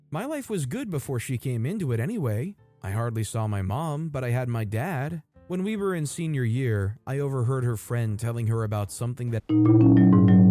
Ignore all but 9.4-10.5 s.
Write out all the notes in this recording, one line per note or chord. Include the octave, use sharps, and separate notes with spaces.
A#2 D#4
A#2 E4
F#3 C#4
F#3
G#2
F#3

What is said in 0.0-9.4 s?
My life was good before she came into it anyway. I hardly saw my mom, but I had my dad. When we were in senior year, I overheard her friend telling her about something that